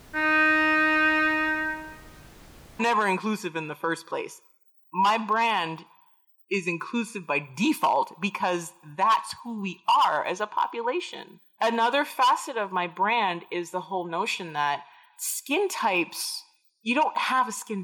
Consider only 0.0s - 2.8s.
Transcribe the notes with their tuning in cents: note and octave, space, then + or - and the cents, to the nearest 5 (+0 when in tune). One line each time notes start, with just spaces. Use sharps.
D#4 +0